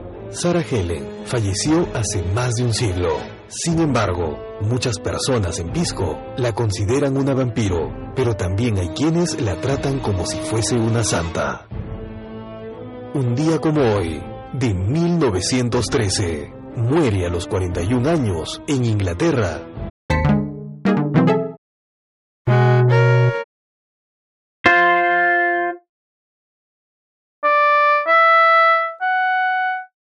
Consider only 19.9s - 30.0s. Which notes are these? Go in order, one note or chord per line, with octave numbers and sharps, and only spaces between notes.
G#1 D#2 C5 A5 B6 C#7
D3 G#3
G3 A#3 D#4 G#4
D3
B2 D#3 E3 F#3 C4
G#4 A4 E5
B2 G#3 F#4
A#4 C#5
F4 C5
D5
E5
F#5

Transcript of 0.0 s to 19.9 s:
Sarah Helen falleció hace más de un siglo. Sin embargo, muchas personas en Pisco la consideran una vampiro, pero también hay quienes la tratan como si fuese una santa. Un día como hoy, de 1913, muere a los 41 años en Inglaterra